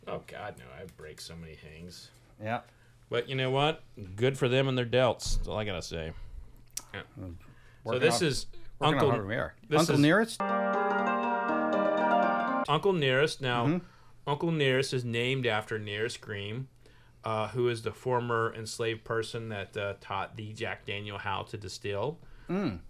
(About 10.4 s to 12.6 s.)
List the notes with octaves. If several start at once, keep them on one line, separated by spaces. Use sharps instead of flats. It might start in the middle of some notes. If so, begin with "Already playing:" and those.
Already playing: G3 G#4 A#4 C5 D5
A#3
G3 G#4
A#4
A#3
C5
A#3
D#3
G3 D5
D5
A#3 G5
F5
F3 G5
F5
C4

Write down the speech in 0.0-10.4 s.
oh God, no! I break so many things. Yeah. But you know what? Good for them and their delts. That's all I gotta say. Yeah. So this on- is Uncle this Uncle is Nearest?